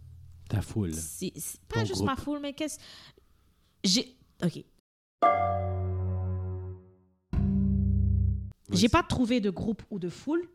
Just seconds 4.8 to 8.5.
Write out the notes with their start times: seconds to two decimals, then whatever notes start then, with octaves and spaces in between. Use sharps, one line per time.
5.22 F#2 F#3 D5 F5 F#5 D6
7.33 C#2 G2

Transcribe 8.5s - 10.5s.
J'ai pas trouvé de groupe ou de foule.